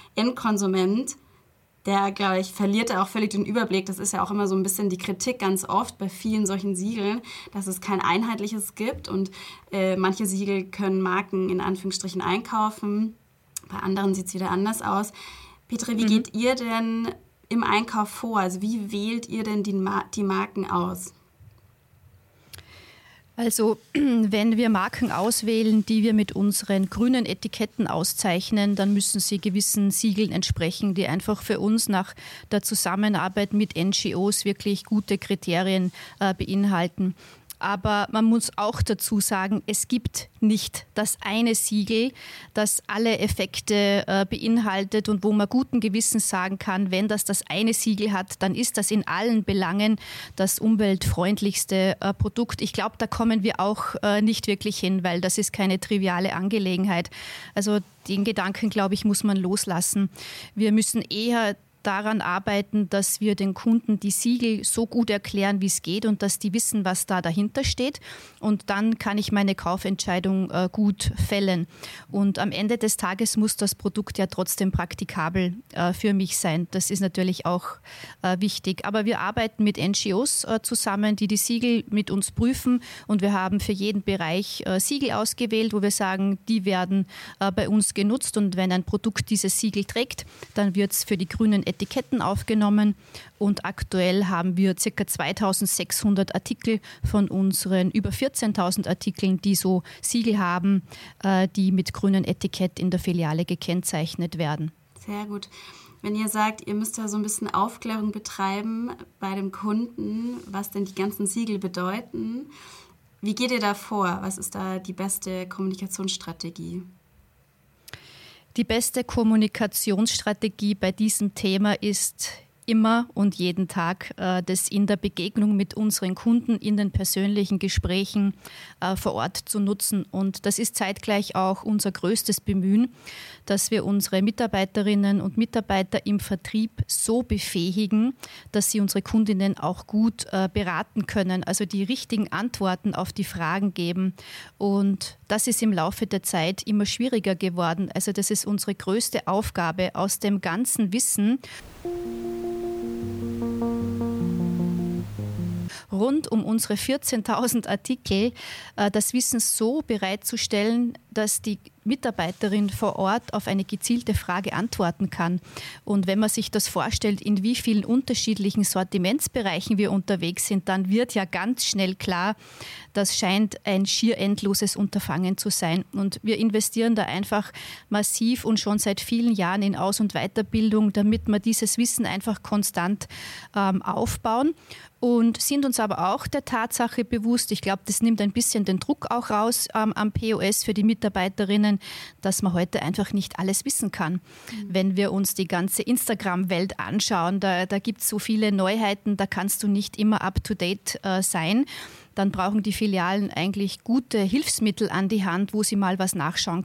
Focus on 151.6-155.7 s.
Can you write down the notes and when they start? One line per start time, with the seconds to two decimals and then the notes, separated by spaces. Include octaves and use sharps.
151.85 F4
152.05 A#3
152.24 F4
152.44 F4
152.63 F4
152.83 A#3
153.03 G2
153.22 A#3
153.42 A#3
153.62 A#3
153.81 G2
154.01 A#3
154.20 F3
154.40 F3
154.59 F3
154.79 F4
154.98 G#2
155.18 G#2
155.38 F3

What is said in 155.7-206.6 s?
rund um unsere 14.000 Artikel äh, das Wissen so bereitzustellen, dass die Mitarbeiterin vor Ort auf eine gezielte Frage antworten kann. Und wenn man sich das vorstellt, in wie vielen unterschiedlichen Sortimentsbereichen wir unterwegs sind, dann wird ja ganz schnell klar, das scheint ein schier endloses Unterfangen zu sein. Und wir investieren da einfach massiv und schon seit vielen Jahren in Aus- und Weiterbildung, damit wir dieses Wissen einfach konstant ähm, aufbauen und sind uns aber auch der Tatsache bewusst, ich glaube, das nimmt ein bisschen den Druck auch raus ähm, am POS für die Mitarbeiterinnen, dass man heute einfach nicht alles wissen kann. Mhm. Wenn wir uns die ganze Instagram-Welt anschauen, da, da gibt es so viele Neuheiten, da kannst du nicht immer up-to-date äh, sein dann brauchen die Filialen eigentlich gute Hilfsmittel an die Hand, wo sie mal was nachschauen